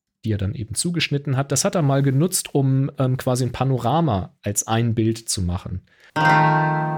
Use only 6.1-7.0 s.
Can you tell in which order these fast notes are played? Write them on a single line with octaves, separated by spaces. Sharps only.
D#3 F3 C4 A3